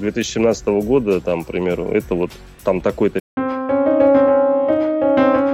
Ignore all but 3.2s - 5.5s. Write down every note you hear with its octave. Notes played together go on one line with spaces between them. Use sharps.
C4
C#4
D#4
C#4
C4
C#4
D#4
C#4
C4
C#4